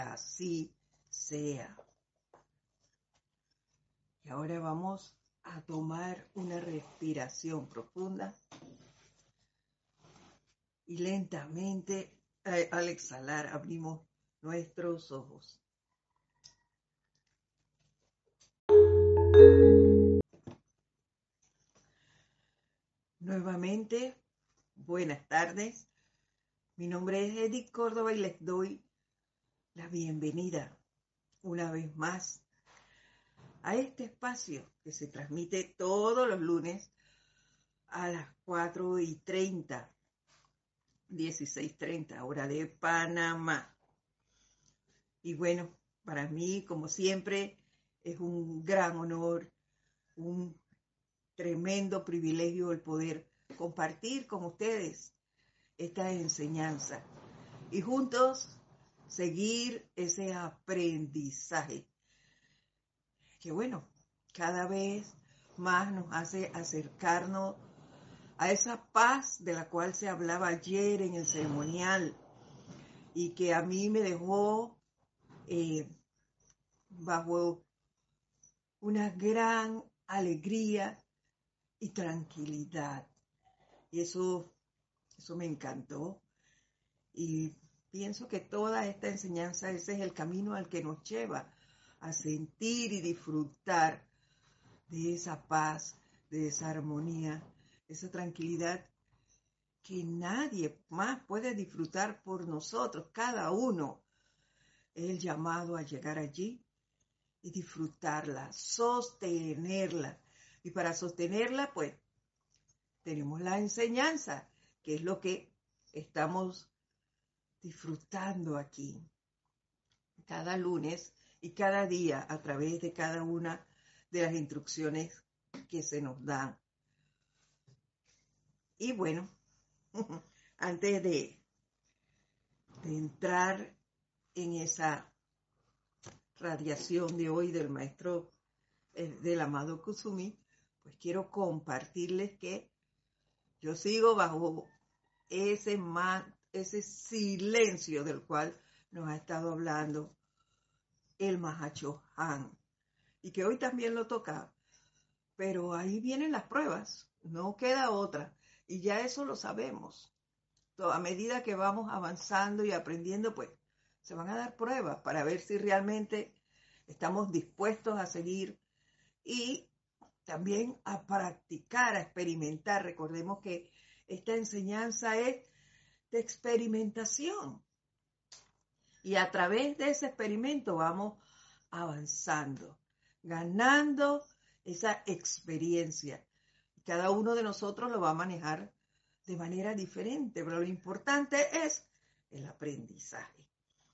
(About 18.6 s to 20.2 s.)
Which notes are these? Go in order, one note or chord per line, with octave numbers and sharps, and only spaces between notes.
F2 G#4
F3
F2
G#4
C#4 A#4
G#3
G#3